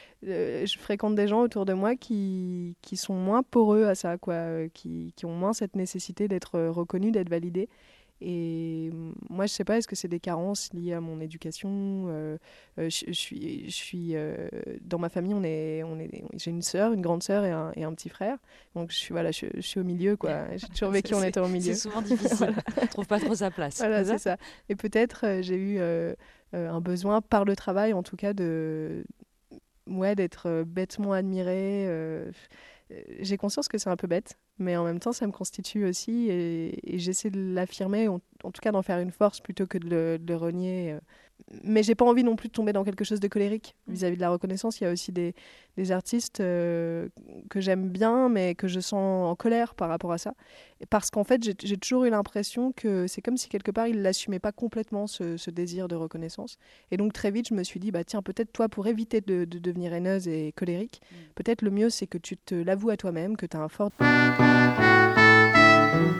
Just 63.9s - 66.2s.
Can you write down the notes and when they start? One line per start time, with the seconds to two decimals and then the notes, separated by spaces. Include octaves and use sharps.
64.00 B2 D4
64.39 B2 D4
64.78 A2 F#4
65.16 A2 A4
65.54 A2 D3 E5
65.93 E3
66.01 F#3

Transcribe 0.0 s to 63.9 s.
euh, je fréquente des gens autour de moi qui, qui sont moins poreux à ça, quoi, euh, qui, qui ont moins cette nécessité d'être reconnus, d'être validés. Et moi, je sais pas, est-ce que c'est des carences liées à mon éducation euh, euh, je, suis, je suis euh, dans ma famille, on est, on est, j'ai une sœur, une grande sœur et un, et un, petit frère. Donc je suis voilà, je, suis au milieu quoi. J'ai toujours vécu en étant au milieu. C'est souvent difficile. on trouve pas trop sa place. Voilà, c'est ça? Et peut-être j'ai eu un besoin par le travail, en tout cas, de ouais, d'être bêtement admirée j'ai conscience que c'est un peu bête, mais en même temps, ça me constitue aussi et, j'essaie de l'affirmer, en, tout cas d'en faire une force plutôt que de le, renier. Euh. Mais j'ai pas envie non plus de tomber dans quelque chose de colérique mm. vis-à-vis de la reconnaissance. Il y a aussi des, des artistes euh, que j'aime bien, mais que je sens en colère par rapport à ça. Parce qu'en fait, j'ai toujours eu l'impression que c'est comme si quelque part, ils l'assumaient pas complètement, ce, désir de reconnaissance. Et donc très vite, je me suis dit, bah tiens, peut-être toi, pour éviter de, devenir haineuse et colérique, mm. peut-être le mieux, c'est que tu te l'avoues à toi-même, que tu as un fort